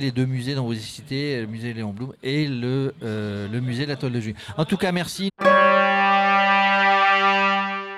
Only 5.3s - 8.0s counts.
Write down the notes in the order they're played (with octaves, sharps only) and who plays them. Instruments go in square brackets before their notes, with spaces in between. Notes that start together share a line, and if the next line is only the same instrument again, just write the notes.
[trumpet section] G3 [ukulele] C#5 D5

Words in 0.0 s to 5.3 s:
les deux musées dont vous avez cité, le musée Léon Blum et le, le musée de la Toile de Juillet. En tout cas, merci.